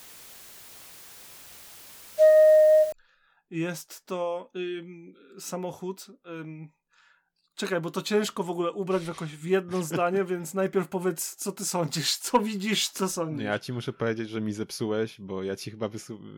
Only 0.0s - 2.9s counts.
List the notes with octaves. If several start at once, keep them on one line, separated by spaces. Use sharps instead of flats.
D#5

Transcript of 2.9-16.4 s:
Jest to ym, samochód, ym, Czekaj, bo to ciężko w ogóle ubrać w jakoś w jedno zdanie, więc najpierw powiedz, co ty sądzisz, co widzisz, co sądzisz. Ja ci muszę powiedzieć, że mi zepsułeś, bo ja ci chyba wysu...